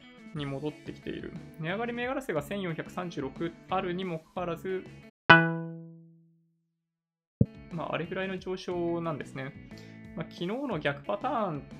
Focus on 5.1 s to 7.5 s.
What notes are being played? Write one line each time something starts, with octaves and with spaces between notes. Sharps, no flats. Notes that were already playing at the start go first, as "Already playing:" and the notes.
E3 B4 E5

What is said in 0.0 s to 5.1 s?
に戻ってきている。値上がり銘柄数が1436あるにもかかわらず、